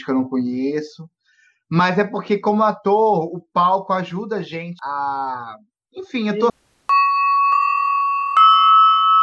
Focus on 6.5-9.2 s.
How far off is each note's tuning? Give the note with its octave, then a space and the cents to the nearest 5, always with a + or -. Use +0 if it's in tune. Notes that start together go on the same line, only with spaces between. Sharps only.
C#6 +15
D6 -25
E6 -25